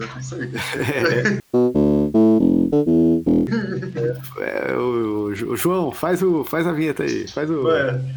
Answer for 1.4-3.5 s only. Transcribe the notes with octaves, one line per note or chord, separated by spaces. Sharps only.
B2
D2
A2
F1
D3
E2
E1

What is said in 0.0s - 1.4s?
é Isso aí.